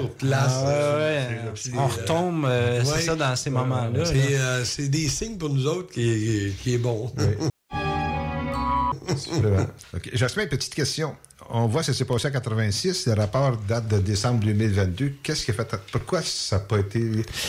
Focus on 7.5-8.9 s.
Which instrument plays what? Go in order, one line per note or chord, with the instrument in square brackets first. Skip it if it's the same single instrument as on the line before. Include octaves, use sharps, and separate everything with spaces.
[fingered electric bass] F1 D#2 A#2 [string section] D3 G4 G#5
[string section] B3 C#4
[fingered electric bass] C2 [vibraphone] B5 C#6 D#6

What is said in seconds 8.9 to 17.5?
Vraiment. OK. Jasmin, petite question. On voit que ça s'est passé en 86. Le rapport date de décembre 2022. Qu'est-ce qui a fait. Pourquoi ça n'a pas été